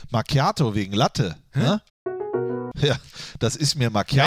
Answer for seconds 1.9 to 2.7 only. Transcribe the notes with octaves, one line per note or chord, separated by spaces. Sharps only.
F#4
G#4
B2 F#4 A#4
B3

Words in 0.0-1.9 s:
Macchiato wegen Latte. Ne?